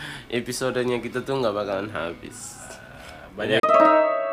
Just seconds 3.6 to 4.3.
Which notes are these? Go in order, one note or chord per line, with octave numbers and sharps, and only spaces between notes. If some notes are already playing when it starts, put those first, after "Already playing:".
D#5
E5
C#5
D#4
E5